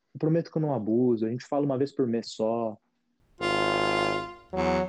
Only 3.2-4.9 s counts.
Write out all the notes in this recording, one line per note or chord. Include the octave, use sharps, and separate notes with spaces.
G#1 F4
E2 F#3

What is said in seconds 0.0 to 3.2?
Eu prometo que eu não abuso, a gente fala uma vez por mês só.